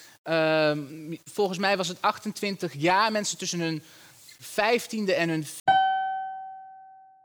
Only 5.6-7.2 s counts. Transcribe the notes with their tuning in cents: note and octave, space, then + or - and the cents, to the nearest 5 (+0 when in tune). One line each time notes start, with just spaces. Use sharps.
G5 -40